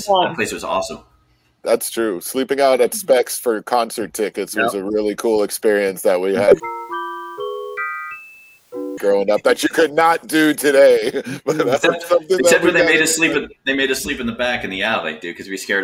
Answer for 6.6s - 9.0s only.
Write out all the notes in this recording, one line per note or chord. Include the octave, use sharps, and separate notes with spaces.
F4 A#4 A#5 E6 C7
F4 B5 D6 G6 G7
G#4 B4 C#6 G7
D#6 F6 G6 B6 D7
E7
D4 F#4 B4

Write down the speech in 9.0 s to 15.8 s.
growing up that you could not do today. Except, except we when they made us sleep. In, they made us sleep in the back in the alley, dude, because we scared